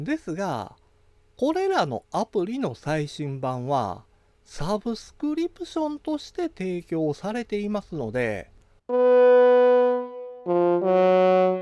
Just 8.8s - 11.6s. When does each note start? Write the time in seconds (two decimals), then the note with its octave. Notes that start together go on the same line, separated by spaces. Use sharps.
8.91 B3
10.47 F3
10.83 F#3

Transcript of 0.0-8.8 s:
ですが、これらのアプリの最新版は、サブスクリプションとして提供されていますので、